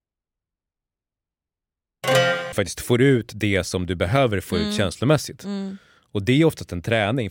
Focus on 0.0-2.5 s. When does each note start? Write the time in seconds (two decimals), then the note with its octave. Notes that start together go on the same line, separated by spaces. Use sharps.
2.04 F#3
2.08 C4
2.11 D3
2.15 F3